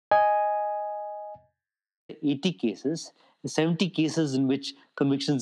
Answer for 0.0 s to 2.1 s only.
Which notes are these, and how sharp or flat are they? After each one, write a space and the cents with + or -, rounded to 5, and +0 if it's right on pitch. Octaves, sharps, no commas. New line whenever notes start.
D#5 +0 G#5 +0